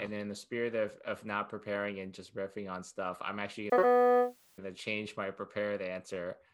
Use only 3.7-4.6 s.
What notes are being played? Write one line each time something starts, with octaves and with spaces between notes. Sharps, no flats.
B3
F#3
B3